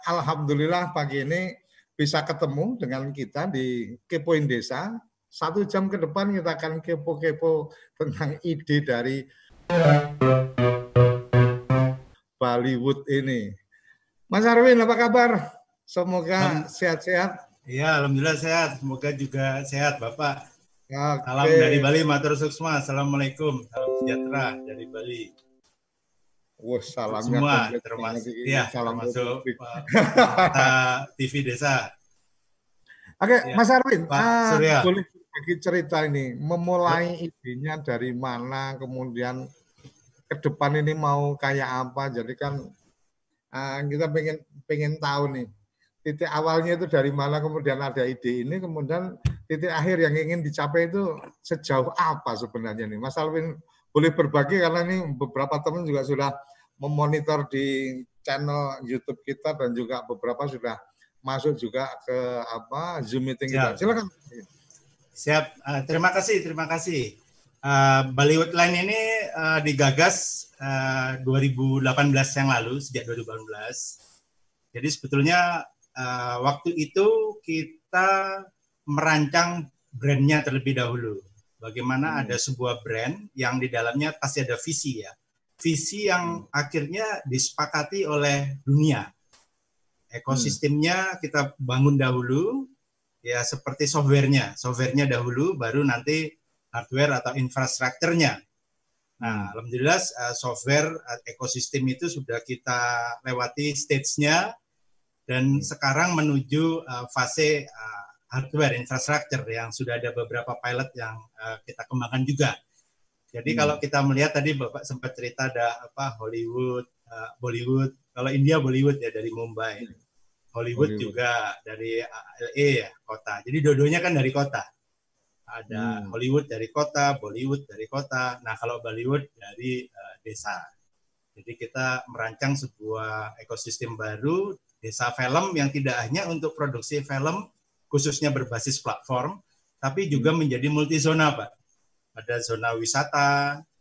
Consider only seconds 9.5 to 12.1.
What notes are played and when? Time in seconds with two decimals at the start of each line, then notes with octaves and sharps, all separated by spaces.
9.70 F3
9.77 E3
9.85 D3
10.21 C3
10.58 B2
10.96 B2
11.33 B2
11.70 C3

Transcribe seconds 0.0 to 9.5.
Alhamdulillah pagi ini bisa ketemu dengan kita di Kepoin Desa. Satu jam ke depan kita akan kepo-kepo tentang ide dari